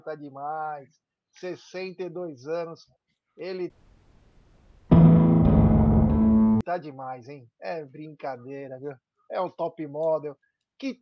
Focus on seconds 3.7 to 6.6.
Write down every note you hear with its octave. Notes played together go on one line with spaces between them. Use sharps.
E2 A2 E3 B3
D#1 A1 D2 G#2
A2